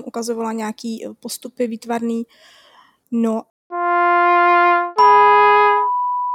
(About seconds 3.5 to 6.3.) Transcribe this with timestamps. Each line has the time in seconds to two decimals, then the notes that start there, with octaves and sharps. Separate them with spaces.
3.73 F4
4.98 G#4 B5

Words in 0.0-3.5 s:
ukazovala nějaký postupy výtvarný. No